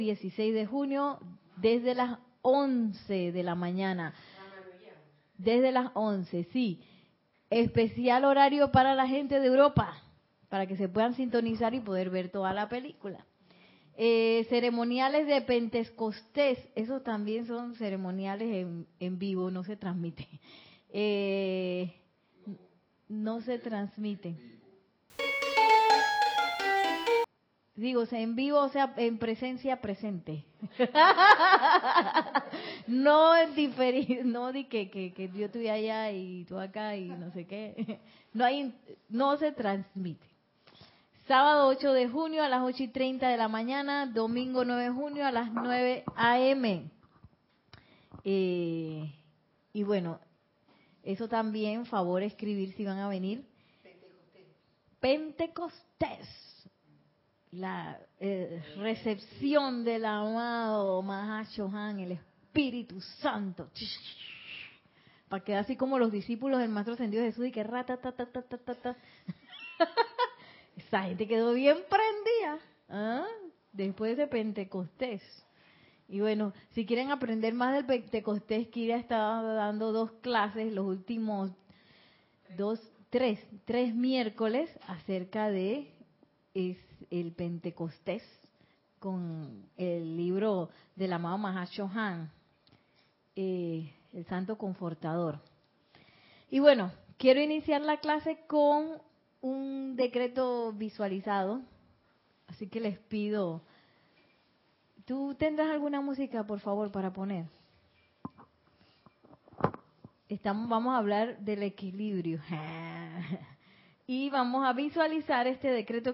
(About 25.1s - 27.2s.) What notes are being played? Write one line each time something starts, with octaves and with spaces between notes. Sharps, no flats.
C#5
C#5
A4
A4
G#5
G#5
F5
G4
E4
A#4